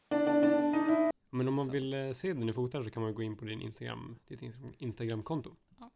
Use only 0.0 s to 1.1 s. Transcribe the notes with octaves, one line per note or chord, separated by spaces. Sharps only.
D4
D4
D4
D#4
E4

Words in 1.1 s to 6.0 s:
Men om man Så. vill eh, se det ni fotar så kan man gå in på din Instagram, ditt Instagram- Instagramkonto, Ja.